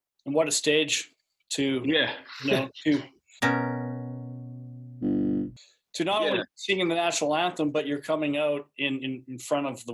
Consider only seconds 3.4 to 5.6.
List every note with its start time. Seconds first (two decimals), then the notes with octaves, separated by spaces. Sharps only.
3.42 B2 C#4 A#4
5.02 G1